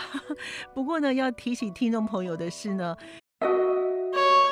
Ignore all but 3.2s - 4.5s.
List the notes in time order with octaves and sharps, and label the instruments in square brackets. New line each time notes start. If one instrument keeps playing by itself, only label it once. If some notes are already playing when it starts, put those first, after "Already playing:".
[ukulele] F#4 D#5 E5
[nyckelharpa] C#5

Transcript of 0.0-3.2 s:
不过呢，要提醒听众朋友的是呢，